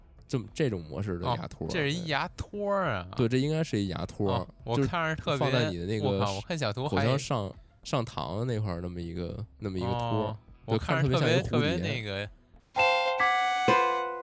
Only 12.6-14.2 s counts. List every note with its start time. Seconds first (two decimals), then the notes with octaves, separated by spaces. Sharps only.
12.76 C5 F5 G5 A5 E7
13.20 F#5 D6 G#6 B6
13.68 F4 B4 C5